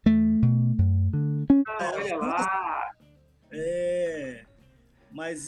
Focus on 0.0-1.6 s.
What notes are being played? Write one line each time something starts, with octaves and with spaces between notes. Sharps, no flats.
E2 A3
B2
F#2
D3
C#4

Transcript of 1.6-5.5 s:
Olha lá. É. Mas